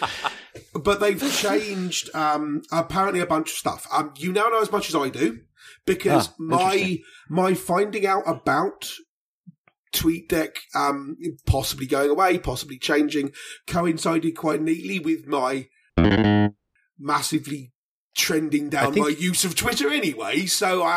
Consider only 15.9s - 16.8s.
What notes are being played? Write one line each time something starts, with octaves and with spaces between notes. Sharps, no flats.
E2
G#2
G2
A2
G#2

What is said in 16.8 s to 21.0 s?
massively trending down think, my use of Twitter anyway, so I